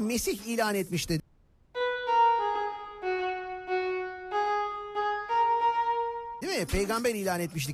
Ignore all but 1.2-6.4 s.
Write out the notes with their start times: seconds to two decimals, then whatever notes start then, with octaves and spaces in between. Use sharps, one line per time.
1.75 B4
2.07 A#4
2.39 G#4
3.03 F#4
3.68 F#4
4.32 G#4
4.95 G#4
5.29 A#4
5.60 A#4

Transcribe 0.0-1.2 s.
Mesih ilan etmişti